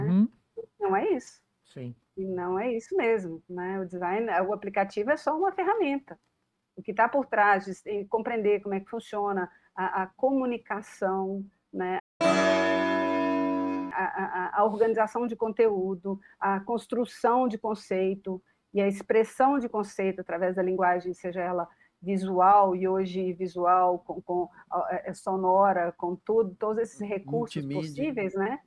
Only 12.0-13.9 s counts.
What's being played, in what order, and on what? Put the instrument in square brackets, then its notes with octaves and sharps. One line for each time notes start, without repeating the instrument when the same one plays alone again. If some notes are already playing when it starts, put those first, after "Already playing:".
[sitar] F#2 E4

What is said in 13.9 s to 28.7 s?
A, a- a organização de conteúdo, a construção de conceito e a expressão de conceito através da linguagem, seja ela visual e hoje visual com, com ó, é, sonora, com tudo, todos esses recursos Multimídia. possíveis, né?